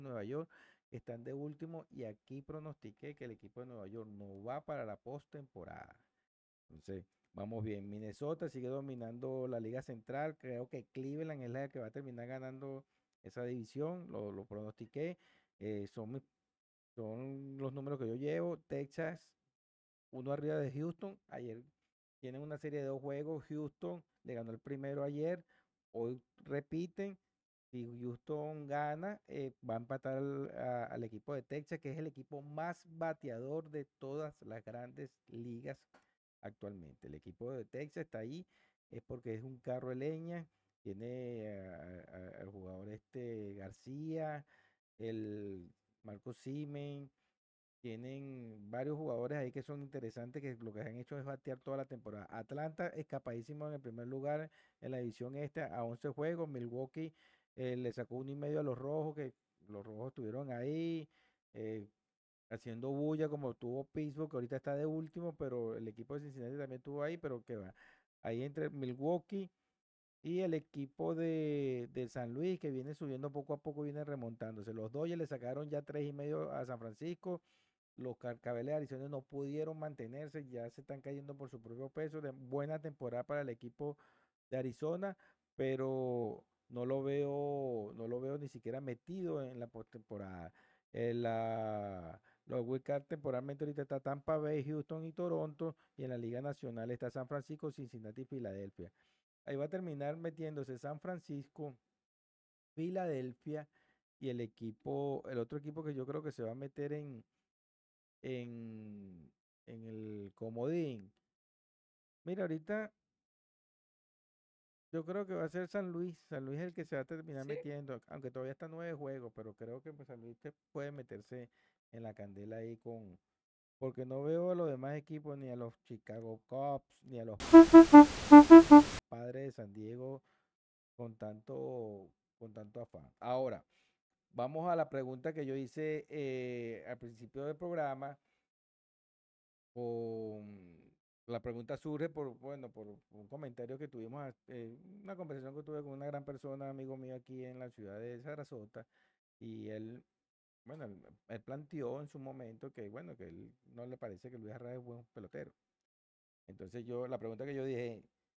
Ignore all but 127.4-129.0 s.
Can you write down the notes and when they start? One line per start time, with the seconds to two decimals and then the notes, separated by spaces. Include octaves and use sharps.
127.54 E4
127.74 E4
127.93 D4
128.32 D4
128.51 E4
128.71 D4